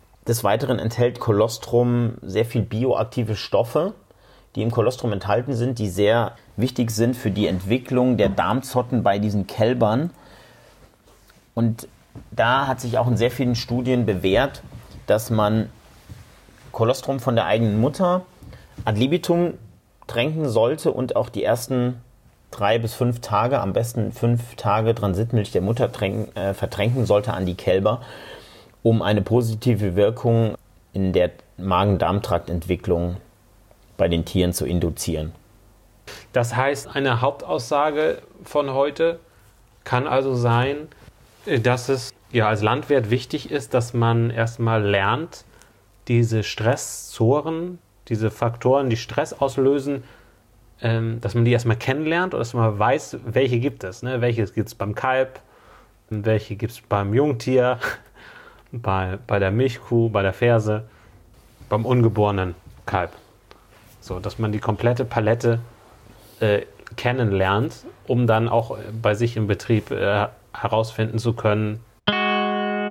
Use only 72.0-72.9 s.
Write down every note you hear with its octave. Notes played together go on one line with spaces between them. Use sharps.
G#3 F#4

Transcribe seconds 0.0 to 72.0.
Des Weiteren enthält Kolostrum sehr viel bioaktive Stoffe, die im Kolostrum enthalten sind, die sehr wichtig sind für die Entwicklung der Darmzotten bei diesen Kälbern. Und da hat sich auch in sehr vielen Studien bewährt, dass man Kolostrum von der eigenen Mutter ad libitum tränken sollte und auch die ersten drei bis fünf Tage, am besten fünf Tage Transitmilch der Mutter äh, vertränken sollte an die Kälber, um eine positive Wirkung in der Magen-Darm-Traktentwicklung bei den Tieren zu induzieren. Das heißt, eine Hauptaussage von heute kann also sein, dass es ja als Landwirt wichtig ist, dass man erstmal lernt, diese Stressoren, diese Faktoren, die Stress auslösen, ähm, dass man die erstmal kennenlernt und dass man weiß, welche gibt es. Ne? Welche gibt es beim Kalb, welche gibt es beim Jungtier, bei, bei der Milchkuh, bei der Ferse, beim ungeborenen Kalb. So, dass man die komplette Palette äh, kennenlernt, um dann auch bei sich im Betrieb äh, herausfinden zu können,